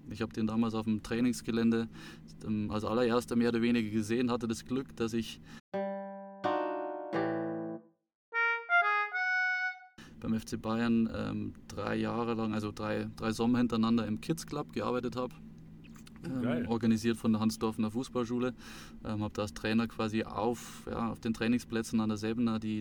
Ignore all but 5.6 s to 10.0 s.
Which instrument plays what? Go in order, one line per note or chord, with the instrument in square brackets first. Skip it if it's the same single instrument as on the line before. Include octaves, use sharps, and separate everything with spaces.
[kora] G3
D4 D#4 F4 F#4
A2 E3 G4
[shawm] A#4
F5
G#4
F#5